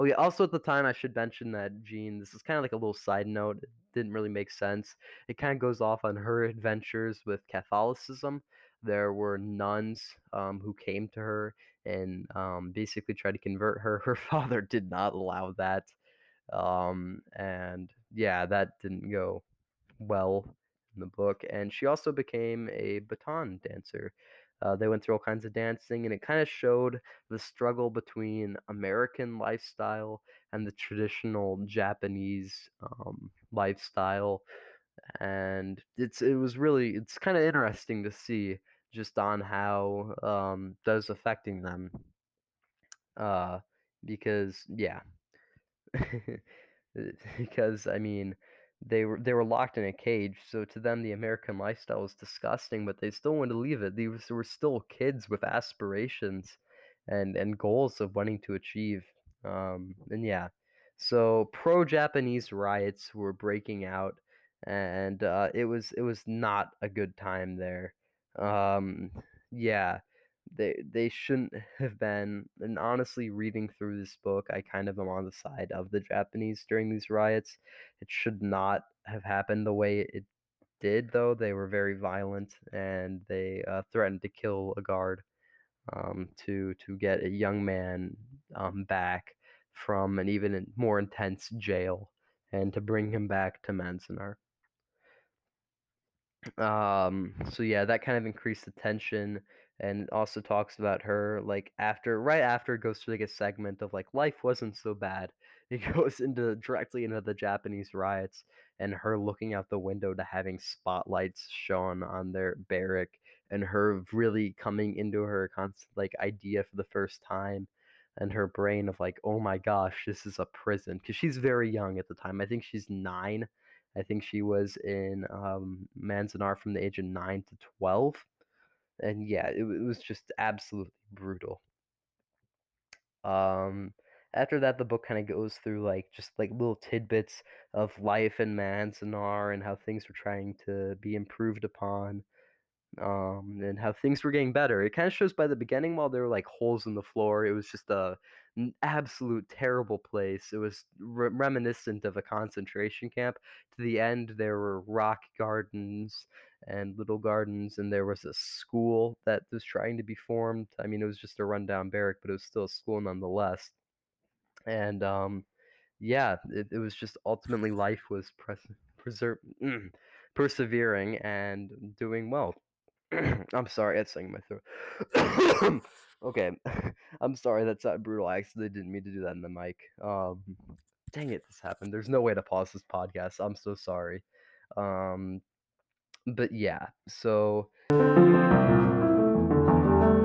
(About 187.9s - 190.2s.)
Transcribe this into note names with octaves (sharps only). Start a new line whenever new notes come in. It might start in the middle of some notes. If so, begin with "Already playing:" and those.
Already playing: D3
C4
F3
C4
C2
A#2
A#2
E4
A3
E2
D3
E2
G3
A3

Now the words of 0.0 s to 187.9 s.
yeah, also at the time I should mention that Jean, this is kind of like a little side note. It didn't really make sense. It kind of goes off on her adventures with Catholicism. There were nuns um, who came to her and um, basically tried to convert her. Her father did not allow that. Um, and yeah, that didn't go well in the book, and she also became a baton dancer. Uh, they went through all kinds of dancing, and it kind of showed the struggle between American lifestyle and the traditional Japanese um, lifestyle. And it's it was really it's kind of interesting to see just on how um, affecting them. Uh, because yeah, because I mean they were they were locked in a cage. So to them, the American lifestyle was disgusting, but they still wanted to leave it. These were still kids with aspirations and and goals of wanting to achieve. Um, and yeah, so pro-Japanese riots were breaking out, and uh, it was it was not a good time there. Um, yeah, they they shouldn't have been. And honestly, reading through this book, I kind of am on the side of the Japanese during these riots. It should not have happened the way it did, though. They were very violent and they uh, threatened to kill a guard um, to to get a young man um, back from an even more intense jail and to bring him back to Manzanar. Um, so yeah, that kind of increased the tension and also talks about her like after right after it goes through like a segment of like life wasn't so bad. It goes into directly into the Japanese riots and her looking out the window to having spotlights shone on their barrack and her really coming into her constant like idea for the first time and her brain of like, oh my gosh, this is a prison. Because she's very young at the time. I think she's nine I think she was in um, Manzanar from the age of 9 to 12. And yeah, it, it was just absolutely brutal. Um, after that, the book kind of goes through like just like little tidbits of life in Manzanar and how things were trying to be improved upon. Um, and how things were getting better. It kind of shows by the beginning while there were like holes in the floor, it was just a an absolute terrible place. It was re- reminiscent of a concentration camp. To the end, there were rock gardens and little gardens, and there was a school that was trying to be formed. I mean, it was just a rundown barrack, but it was still a school nonetheless. And um, yeah, it, it was just ultimately life was pres- preser- persevering and doing well. I'm sorry, it's singing my throat. okay, I'm sorry. That's not brutal. I actually didn't mean to do that in the mic. Um, dang it, this happened. There's no way to pause this podcast. I'm so sorry. Um, but yeah, so